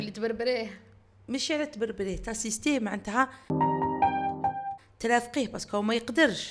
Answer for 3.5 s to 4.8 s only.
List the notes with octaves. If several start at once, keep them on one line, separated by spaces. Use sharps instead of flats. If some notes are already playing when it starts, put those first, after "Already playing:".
Already playing: F2 D#3 G3
A#5
A#5
G5
G5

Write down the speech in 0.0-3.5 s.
واللي تبربريه. مش على تبربريه تأسيستيه معناتها